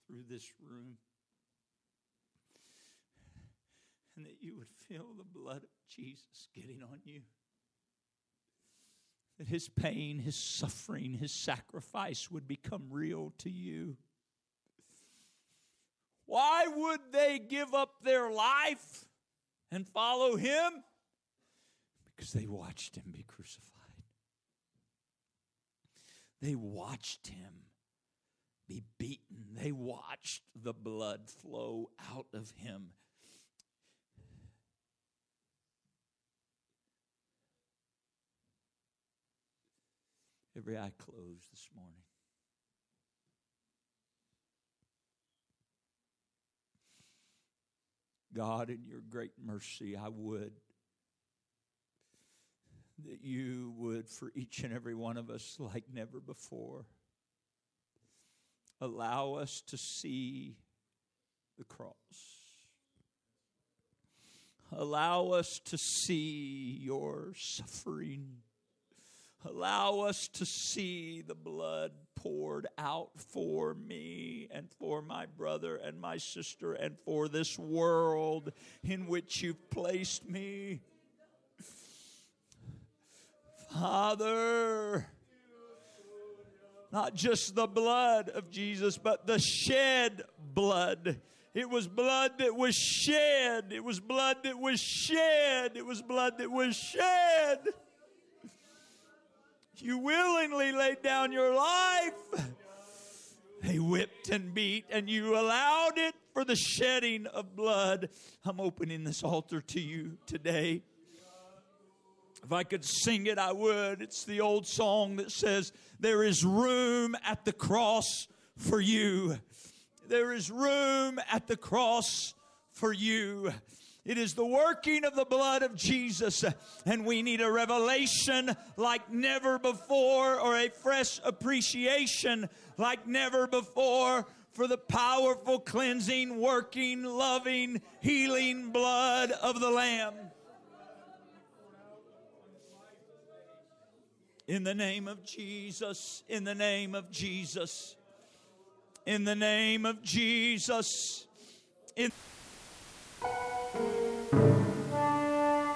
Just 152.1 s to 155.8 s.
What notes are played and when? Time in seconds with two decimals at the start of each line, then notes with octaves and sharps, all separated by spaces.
153.22 B4 F#5
153.74 G#3 A#3 A#4
154.32 B1 A2 C#3 G3
154.89 D4